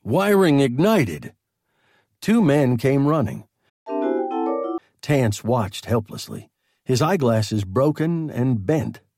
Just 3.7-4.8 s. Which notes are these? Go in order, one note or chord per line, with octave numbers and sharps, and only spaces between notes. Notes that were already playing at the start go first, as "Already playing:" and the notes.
C4 D4 G4 A#4 E5 A5
B3 E4 F#4 G4 C5 G#5
G5
C4 E4 A4 F#5 G#5 A5
A#4 C#5 D5 D6
E4 F4 F#5 D6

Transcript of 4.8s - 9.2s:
Tance watched helplessly, his eyeglasses broken and bent.